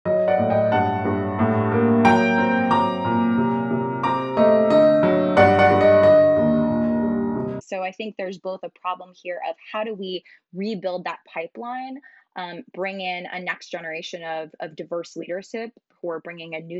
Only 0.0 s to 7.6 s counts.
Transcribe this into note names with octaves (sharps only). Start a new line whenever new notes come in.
F#3 D#5
D5 F#5
A2
D#5 G5
G2 F#5 A5
G2
A2
A#3
F#3 G5 A#5
C4
F#3 A#5 D6
A#2
C3
C3
C4 A#5 D6
A3 D#5
D3 D#5
F#3
G2 D5 F#5
D5 F#5
G2
D#5
D3 D#5
D#2
A#2
G3
C3